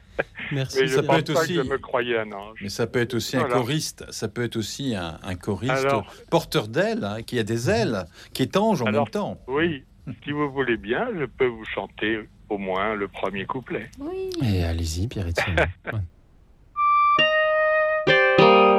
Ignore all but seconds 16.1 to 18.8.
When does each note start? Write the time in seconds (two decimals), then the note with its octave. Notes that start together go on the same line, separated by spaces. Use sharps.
16.78 D6
17.19 D#5 A#5
18.07 G4 C5 D5
18.38 G3 A#3 D#6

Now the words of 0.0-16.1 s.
Merci. Mais je Ça peut être pas aussi- que je me croyais un ange. Mais ça peut être aussi Voilà. un choriste, ça peut être aussi un, un choriste Alors- porteur d'ailes, hein, qui a des ailes, qui est ange en Alors, même temps. Oui, si vous voulez bien, je peux vous chanter au moins le premier couplet. Et allez-y, Pierre-Étienne,